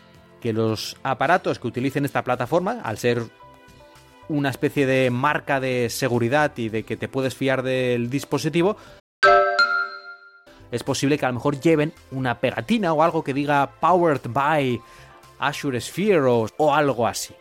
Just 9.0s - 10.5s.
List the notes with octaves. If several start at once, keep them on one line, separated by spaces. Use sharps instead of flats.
G4 D5 F5 E6 G6
F6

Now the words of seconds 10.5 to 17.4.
es posible que a lo mejor lleven una pegatina o algo que diga Powered by Azure Sphere o, algo así.